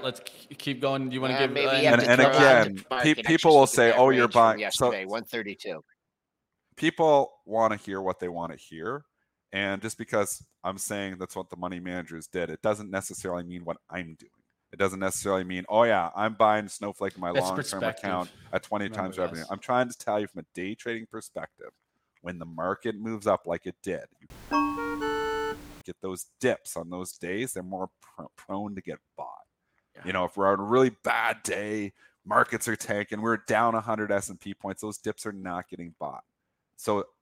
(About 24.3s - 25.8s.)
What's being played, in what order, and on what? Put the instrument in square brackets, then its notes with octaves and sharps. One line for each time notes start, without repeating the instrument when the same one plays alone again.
[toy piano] D4 A#5 C#6
[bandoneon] A#4
A4 F#6